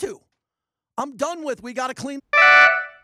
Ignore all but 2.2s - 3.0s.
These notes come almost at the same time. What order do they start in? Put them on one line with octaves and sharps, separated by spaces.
D5 E5 F#5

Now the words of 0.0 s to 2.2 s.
to. I'm done with we got to clean